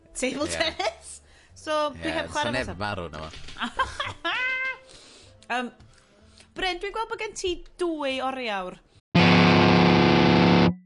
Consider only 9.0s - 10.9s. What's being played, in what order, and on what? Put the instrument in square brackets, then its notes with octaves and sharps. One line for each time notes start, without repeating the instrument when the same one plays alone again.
[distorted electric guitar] F3 B3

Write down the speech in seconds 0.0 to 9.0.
Table Ie. Tennis. So, dwi heb chwarae so neb yn marw na fo. Um, Bryn, dwi'n gweld bod gen ti dwy oriawr.